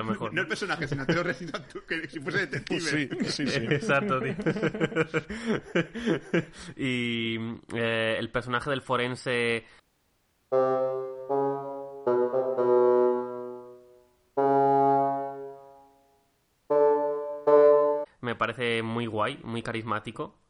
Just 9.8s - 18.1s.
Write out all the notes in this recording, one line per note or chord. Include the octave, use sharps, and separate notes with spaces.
C3
C#3
B2
C3
B2
C#3
D3
D3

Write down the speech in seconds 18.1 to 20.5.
me parece muy guay, muy carismático.